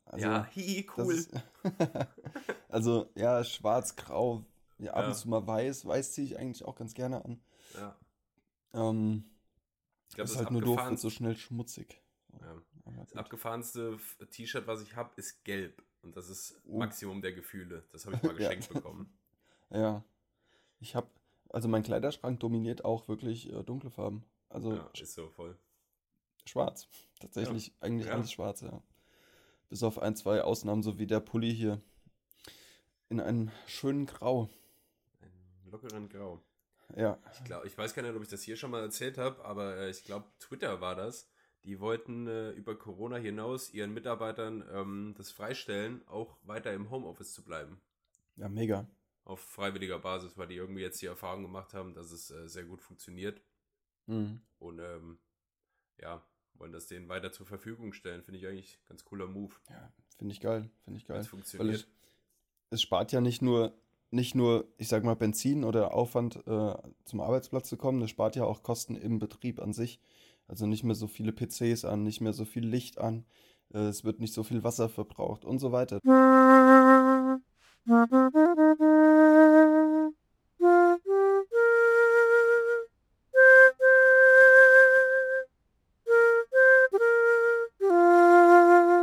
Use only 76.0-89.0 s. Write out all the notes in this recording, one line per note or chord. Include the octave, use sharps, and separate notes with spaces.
C4
A#3
C4
D#4
F4
D#4
D#4
F4
G4
A#4
C5
C5
A#4
C5
G4
A#4
G4
F4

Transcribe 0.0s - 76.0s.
Also, ja, hi, cool. Ist, also, ja, schwarz, grau, ja, ab ja. und zu mal weiß. Weiß ziehe ich eigentlich auch ganz gerne an. Ja. Ähm, ich glaube, ist halt nur doof, und so schnell schmutzig. Ja. Das abgefahrenste T-Shirt, was ich habe, ist gelb. Und das ist oh. Maximum der Gefühle. Das habe ich mal geschenkt ja. bekommen. Ja. Ich habe, also mein Kleiderschrank dominiert auch wirklich äh, dunkle Farben. Also ja, ist so voll. Schwarz. Tatsächlich ja. eigentlich ja. alles schwarz, ja. Bis auf ein, zwei Ausnahmen, so wie der Pulli hier. In einem schönen Grau. Einen lockeren Grau. Ja. Ich glaube, ich weiß gar nicht, ob ich das hier schon mal erzählt habe, aber äh, ich glaube, Twitter war das. Die wollten äh, über Corona hinaus ihren Mitarbeitern ähm, das freistellen, auch weiter im Homeoffice zu bleiben. Ja, mega. Auf freiwilliger Basis, weil die irgendwie jetzt die Erfahrung gemacht haben, dass es äh, sehr gut funktioniert. Mhm. Und ähm, ja, wollen das denen weiter zur Verfügung stellen. Finde ich eigentlich ganz cooler Move. Ja, finde ich geil. Finde ich geil. Es funktioniert. Es, es spart ja nicht nur nicht nur, ich sag mal, Benzin oder Aufwand äh, zum Arbeitsplatz zu kommen, das spart ja auch Kosten im Betrieb an sich. Also nicht mehr so viele PCs an, nicht mehr so viel Licht an, äh, es wird nicht so viel Wasser verbraucht und so weiter.